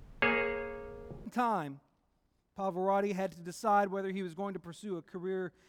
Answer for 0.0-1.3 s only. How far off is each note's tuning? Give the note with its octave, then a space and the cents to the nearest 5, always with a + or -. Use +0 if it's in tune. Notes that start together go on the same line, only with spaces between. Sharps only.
A#3 +0 G#4 +0 C#5 -25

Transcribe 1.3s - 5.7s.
in time, Pavarotti had to decide whether he was going to pursue a career